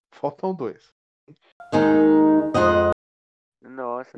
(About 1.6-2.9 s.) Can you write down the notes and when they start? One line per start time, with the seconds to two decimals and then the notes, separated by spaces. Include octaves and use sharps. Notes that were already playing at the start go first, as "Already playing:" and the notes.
Already playing: F5
1.72 D#2 D#3 G#3 D#4
2.54 F2 F3 G#3 D#5 F#5